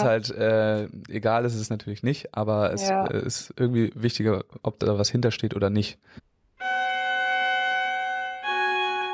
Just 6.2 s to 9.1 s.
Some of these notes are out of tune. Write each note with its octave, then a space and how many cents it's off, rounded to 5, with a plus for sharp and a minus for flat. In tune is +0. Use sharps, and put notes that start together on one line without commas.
C5 +10 F#5 +25
F#4 +0 G#5 +0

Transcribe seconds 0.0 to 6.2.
es halt äh, egal, ist es natürlich nicht, aber es äh, ist irgendwie wichtiger, ob da was hintersteht oder nicht.